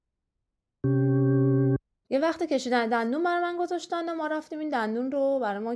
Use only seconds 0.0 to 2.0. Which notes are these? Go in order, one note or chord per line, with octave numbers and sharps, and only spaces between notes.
C3 C#4 G4